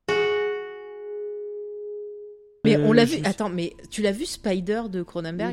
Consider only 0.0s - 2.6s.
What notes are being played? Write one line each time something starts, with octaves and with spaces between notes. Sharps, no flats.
F#4 G#4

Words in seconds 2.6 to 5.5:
Mais on euh, l'a je vu. me suis- Attends, mais tu l'as vu Spider de Cronenberg?